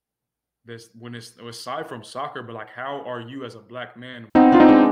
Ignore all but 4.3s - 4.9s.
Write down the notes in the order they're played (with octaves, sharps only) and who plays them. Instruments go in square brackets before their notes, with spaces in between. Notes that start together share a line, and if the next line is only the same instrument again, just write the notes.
[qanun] B3 [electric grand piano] C4 D#4
[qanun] D4 [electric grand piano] F4
[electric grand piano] C4 D#4
[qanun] G#3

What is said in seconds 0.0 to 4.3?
this when it's aside from soccer, but like how are you as a black man?